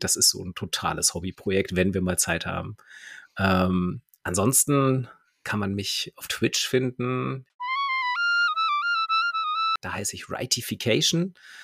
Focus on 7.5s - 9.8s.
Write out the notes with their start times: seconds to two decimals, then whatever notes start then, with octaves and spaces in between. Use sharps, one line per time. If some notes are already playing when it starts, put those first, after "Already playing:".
7.60 B5
7.68 C6
7.76 C#6
7.89 C6
8.02 B5
8.16 F6
8.48 D#6
8.55 E6
8.69 D6
8.82 F6
8.95 E6
9.09 E6
9.22 F6
9.33 E6
9.44 D#6
9.55 E6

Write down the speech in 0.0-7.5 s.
Das ist so ein totales Hobbyprojekt, wenn wir mal Zeit haben. Ähm, ansonsten kann man mich auf Twitch finden.